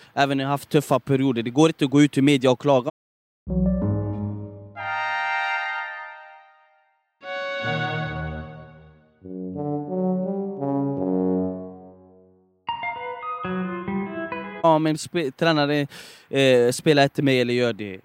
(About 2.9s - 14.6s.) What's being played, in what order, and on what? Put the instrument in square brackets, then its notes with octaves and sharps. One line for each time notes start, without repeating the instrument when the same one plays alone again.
[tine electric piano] B1 E3 F#3
D5
[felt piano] G#2
[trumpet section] D#5 F5 G5 A5 A#5
[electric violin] C#5 F#5
[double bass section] A#2 D#3
D#2
[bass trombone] F#2
D3
F#3
G3
C#3
F#2
[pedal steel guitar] A#5
F5
B4
D#6
F#3
F4
G3
E4
B4
G#4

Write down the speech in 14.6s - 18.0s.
Ja, men spe, tränare eh, spelar inte mig eller gör det.